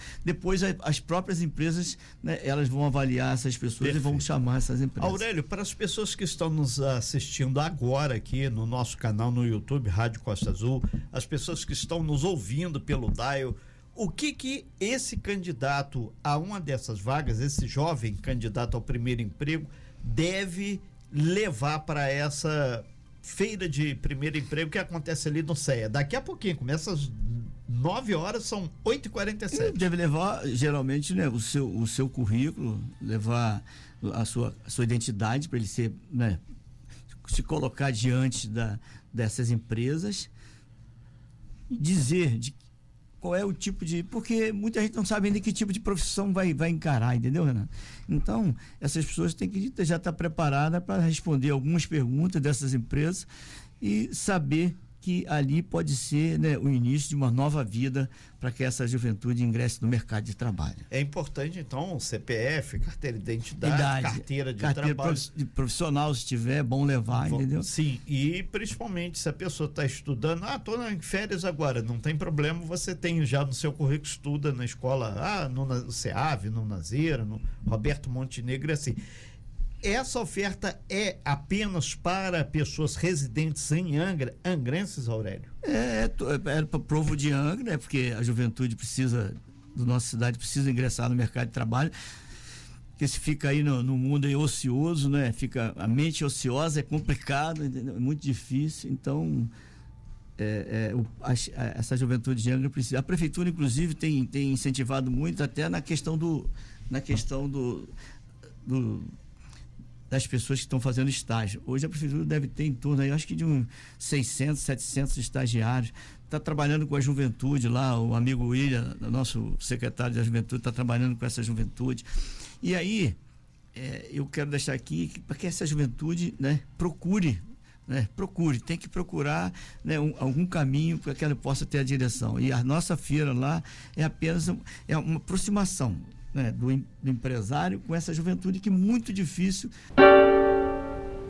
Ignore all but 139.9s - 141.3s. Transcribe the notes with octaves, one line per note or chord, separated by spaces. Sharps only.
C#4 G4 A4 D5